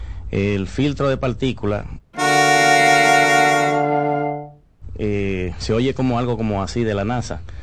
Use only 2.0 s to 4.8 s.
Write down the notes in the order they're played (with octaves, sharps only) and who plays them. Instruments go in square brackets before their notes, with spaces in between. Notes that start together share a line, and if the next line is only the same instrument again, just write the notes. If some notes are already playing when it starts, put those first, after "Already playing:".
[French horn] D3 [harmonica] F#4 [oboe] A#4 [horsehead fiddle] F5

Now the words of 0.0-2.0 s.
El filtro de partículas